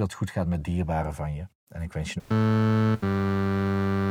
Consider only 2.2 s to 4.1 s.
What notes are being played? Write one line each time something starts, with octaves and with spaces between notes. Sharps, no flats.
A2
G2